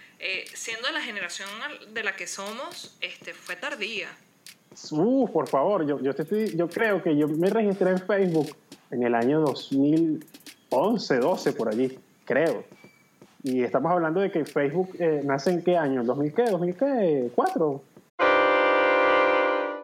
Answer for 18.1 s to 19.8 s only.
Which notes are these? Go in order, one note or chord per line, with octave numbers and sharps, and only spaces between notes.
D4 D#4 F4 G4 B4 C5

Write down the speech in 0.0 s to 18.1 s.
eh, siendo de la generación de la que somos, este, fue tardía. Uh, por favor, yo, yo, estoy, yo creo que yo me registré en Facebook en el año 2011, 12, por allí, creo. Y estamos hablando de que Facebook eh, nace en qué año, ¿2000 qué? ¿2004?